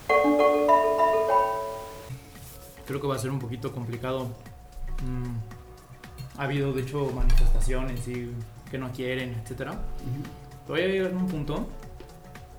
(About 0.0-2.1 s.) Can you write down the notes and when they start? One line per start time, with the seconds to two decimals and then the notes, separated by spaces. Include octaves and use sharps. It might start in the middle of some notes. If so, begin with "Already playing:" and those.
0.09 A4 D5 F#5 C#6
0.24 D4
0.39 A4 D5 F#5 C#6
0.54 A4
0.68 E5 B5
0.84 A4
0.98 E5 B5
1.13 A4
1.28 C#5 G5 B5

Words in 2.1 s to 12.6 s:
Creo que va a ser un poquito complicado. Mm, ha habido, de hecho, manifestaciones y que no quieren, etcétera. Pero va a llegar a un punto